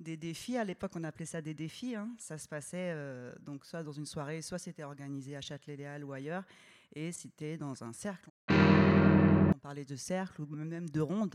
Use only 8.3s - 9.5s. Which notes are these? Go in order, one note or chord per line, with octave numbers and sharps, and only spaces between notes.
F#2 D#3 G3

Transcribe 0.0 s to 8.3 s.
des défis. À l'époque, on appelait ça des défis. Hein. Ça se passait euh, donc soit dans une soirée, soit c'était organisé à Châtelet-Léal ou ailleurs. Et c'était dans un cercle.